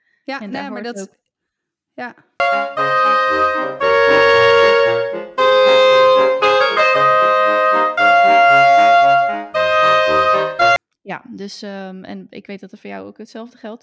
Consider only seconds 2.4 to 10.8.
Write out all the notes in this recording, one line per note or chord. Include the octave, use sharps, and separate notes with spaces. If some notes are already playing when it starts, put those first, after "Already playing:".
Already playing: C#5 F5
G#3 C#4
C#3 C5 D#5
G#3 C#4
D#2
C#3 G3 C4 D#4
D#2 A#4 C#5
C#3 G3 C4 D#4
A#2
F3 G#3
A#2
F3 G#3
C3 G#4 C5
G3 A#3 C#4
C3
G3 A#3 C#4
C#3 G#4 C5
A#4 C#5
F3 G#3
C5 D#5
C#3 C5 D#5
F3 G#3
G#2
G3 A#3 D#4
G#2 C#5 F5
G3 A#3 D#4
C#3
G#3 D#4
C#3
G#3 D#4
D#2 C5 D#5
D#3 G3
D#2
D#3 G3
A#2 C#5 F5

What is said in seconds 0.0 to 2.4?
Ja, en nee, maar dat... Ook... Ja.